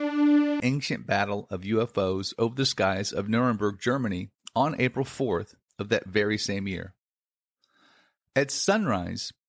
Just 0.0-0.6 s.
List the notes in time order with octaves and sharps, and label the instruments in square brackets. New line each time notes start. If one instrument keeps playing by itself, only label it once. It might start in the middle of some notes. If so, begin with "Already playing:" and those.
Already playing: [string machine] D4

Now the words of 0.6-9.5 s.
ancient battle of UFOs over the skies of Nuremberg, Germany on April 4th of that very same year. At sunrise,